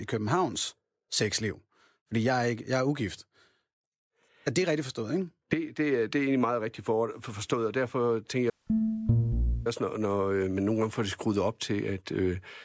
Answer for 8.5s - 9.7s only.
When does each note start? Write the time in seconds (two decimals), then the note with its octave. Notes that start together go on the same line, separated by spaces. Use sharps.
8.70 A3
9.09 A#2
9.32 A#1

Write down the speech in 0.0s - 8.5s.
i Københavns sexliv. Fordi jeg er, ikke, jeg er ugift. Er det er rigtigt forstået, ikke? Det, det, er, det er egentlig meget rigtigt for, for forstået, og derfor tænker jeg